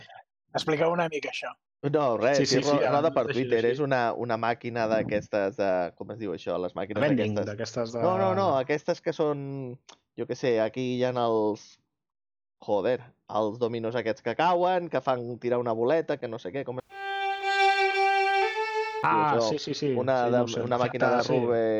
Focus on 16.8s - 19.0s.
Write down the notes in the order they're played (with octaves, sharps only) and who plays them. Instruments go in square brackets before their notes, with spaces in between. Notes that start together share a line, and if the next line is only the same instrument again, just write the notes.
[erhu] G4
G4
G4
A4